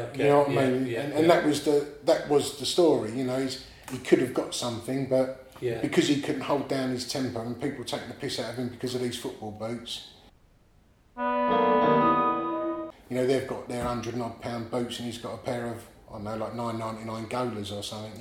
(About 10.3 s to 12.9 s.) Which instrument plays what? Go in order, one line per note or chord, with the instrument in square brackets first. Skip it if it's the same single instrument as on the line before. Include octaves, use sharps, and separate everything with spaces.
[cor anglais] B3 [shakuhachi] D5
[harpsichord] B1 A#3 [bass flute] A4
[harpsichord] C3 D#3 C#4 [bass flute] A#3
[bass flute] E4 [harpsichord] D#6
[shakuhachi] D#5